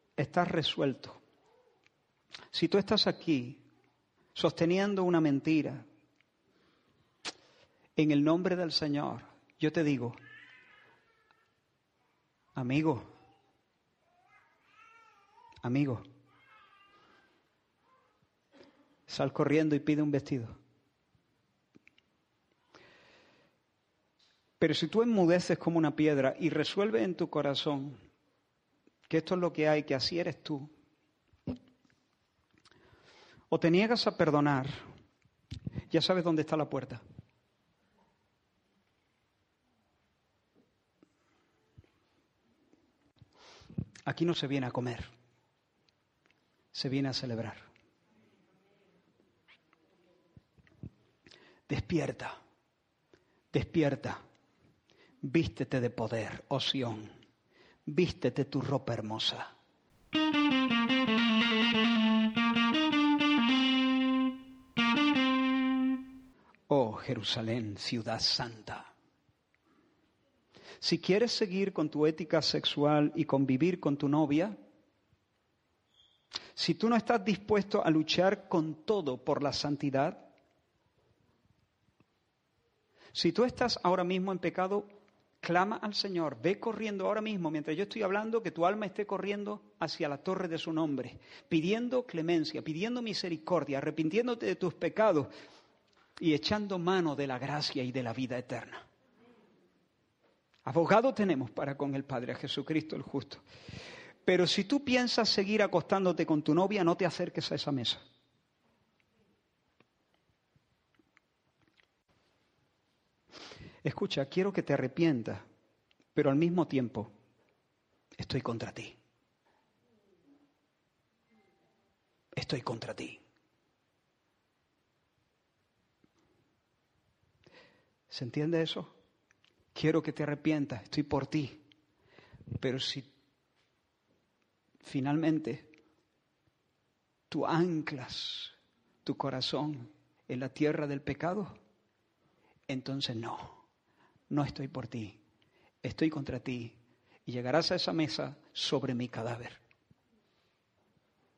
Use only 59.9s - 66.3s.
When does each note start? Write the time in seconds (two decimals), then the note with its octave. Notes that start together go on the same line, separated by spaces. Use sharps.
60.15 D#4
60.34 D4
60.51 C4
60.70 A#3
60.89 C4
61.07 A3
61.18 A#3
61.29 A3
61.41 A#3
61.51 A3
61.62 A#3
61.74 A3
61.84 A#3
61.96 A3
62.37 A#3
62.56 A#3
62.74 D#4
62.92 D4
63.20 D4
63.38 A#3
63.49 C4
64.78 A#3
64.96 D4
65.15 C4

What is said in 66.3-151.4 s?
oh Jerusalén, ciudad santa. Si quieres seguir con tu ética sexual y convivir con tu novia, si tú no estás dispuesto a luchar con todo por la santidad, si tú estás ahora mismo en pecado, clama al Señor, ve corriendo ahora mismo, mientras yo estoy hablando, que tu alma esté corriendo hacia la torre de su nombre, pidiendo clemencia, pidiendo misericordia, arrepintiéndote de tus pecados y echando mano de la gracia y de la vida eterna. Abogado tenemos para con el Padre, a Jesucristo el justo. Pero si tú piensas seguir acostándote con tu novia, no te acerques a esa mesa. Escucha, quiero que te arrepientas, pero al mismo tiempo estoy contra ti. Estoy contra ti. ¿Se entiende eso? Quiero que te arrepientas, estoy por ti. Pero si finalmente tú anclas tu corazón en la tierra del pecado, entonces no no estoy por ti, estoy contra ti, y llegarás a esa mesa sobre mi cadáver,